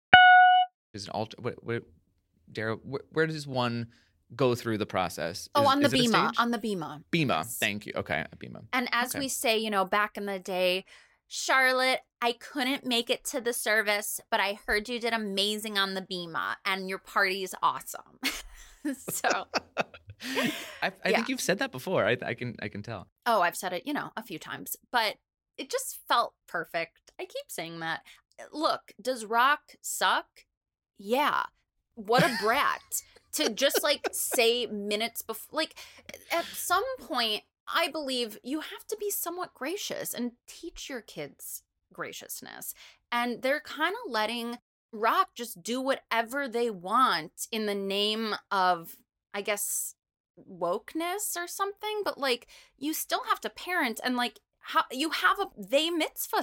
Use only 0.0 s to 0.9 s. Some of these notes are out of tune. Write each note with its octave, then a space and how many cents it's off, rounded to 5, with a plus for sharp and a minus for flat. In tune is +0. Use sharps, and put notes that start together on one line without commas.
F#5 -20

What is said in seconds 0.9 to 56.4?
Is it alter? What? what Dara, where, where does one go through the process? Oh, Is- on the is Bema, on the Bema. Bema. Yes. Thank you. Okay, a Bema. And as Okay. we say, you know, back in the day, Charlotte, I couldn't make it to the service, but I heard you did amazing on the Bema and your party's awesome. so, I, I Yeah. think you've said that before. I, I can I can tell. oh, I've said it, you know, a few times, but it just felt perfect. I keep saying that. Look, does rock suck? Yeah. What a brat to just like say minutes before, like at some point, I believe you have to be somewhat gracious and teach your kids graciousness. And they're kind of letting Rock just do whatever they want in the name of, I guess, wokeness or something. But like, you still have to parent and like, how you have a they mitzvah